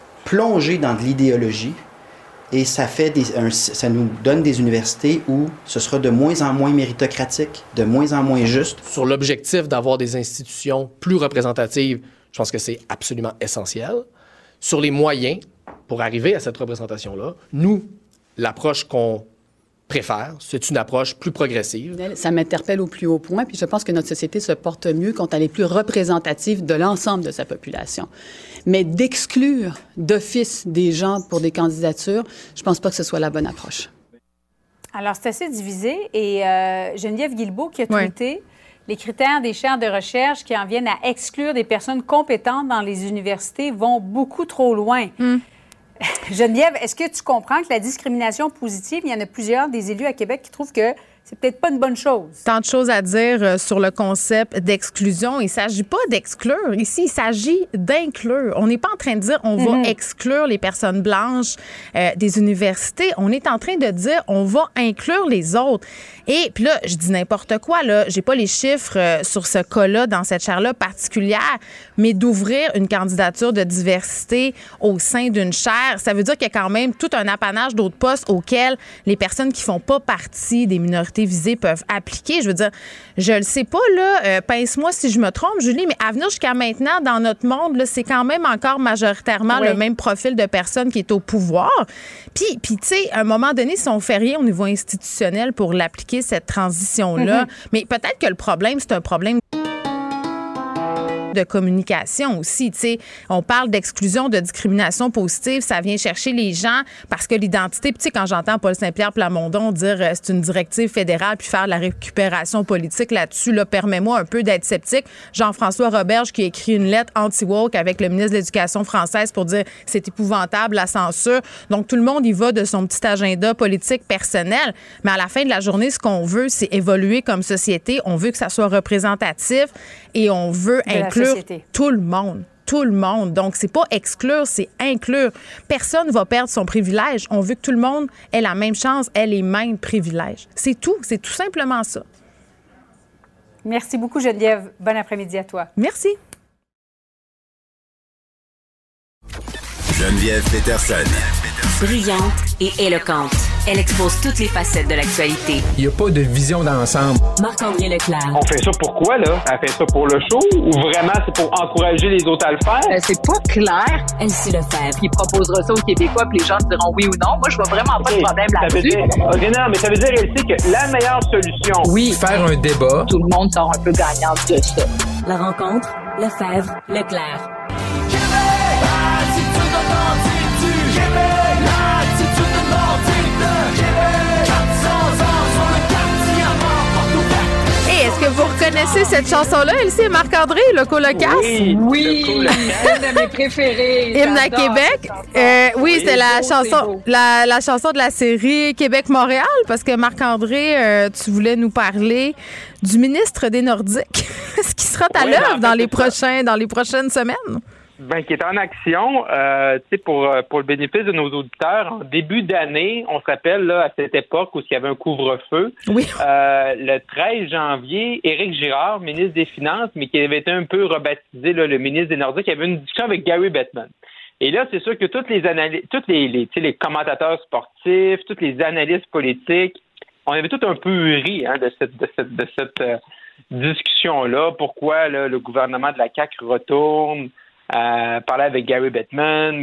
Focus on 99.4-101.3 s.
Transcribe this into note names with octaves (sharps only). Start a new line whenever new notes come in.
D#4
D5
C#4
G#5
E4
C4
E3
C#4
B4